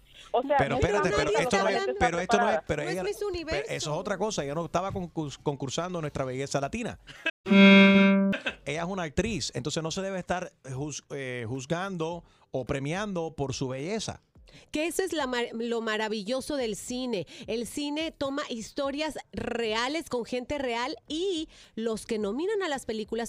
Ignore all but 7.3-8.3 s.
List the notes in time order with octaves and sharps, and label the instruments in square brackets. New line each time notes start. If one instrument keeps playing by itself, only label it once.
[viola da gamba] G3